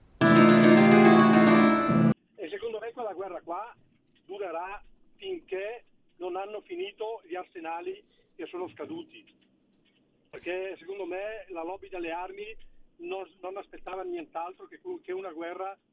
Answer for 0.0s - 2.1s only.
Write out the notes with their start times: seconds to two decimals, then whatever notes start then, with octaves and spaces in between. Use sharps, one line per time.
0.21 C3 E3 A3 D4 E4
0.35 D#4 F4
0.49 D4 E4
0.63 D#4 F4
0.77 F4 G4
0.91 F#4 G#4
1.05 E4 F#4
1.19 E4 F#4
1.33 D#4 F4
1.47 D4 E4
1.89 C3 E3 A3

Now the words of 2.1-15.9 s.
e secondo me quella guerra qua durerà finché non hanno finito gli arsenali che sono scaduti. Perché secondo me la lobby delle armi non, non aspettava nient'altro che, che, una guerra